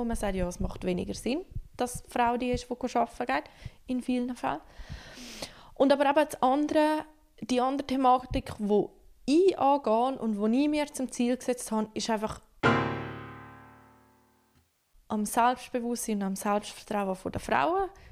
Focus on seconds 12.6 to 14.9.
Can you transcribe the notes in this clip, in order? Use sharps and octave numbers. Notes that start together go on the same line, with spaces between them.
D2 A2 C3 A#3 C4 F6